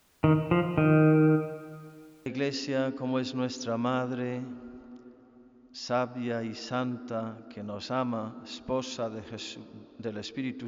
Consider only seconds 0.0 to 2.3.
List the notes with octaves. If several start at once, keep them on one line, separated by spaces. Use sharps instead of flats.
D#3
F3
D#3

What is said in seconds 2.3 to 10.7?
Iglesia, como es nuestra Madre, sabia y santa, que nos ama, esposa de del Espíritu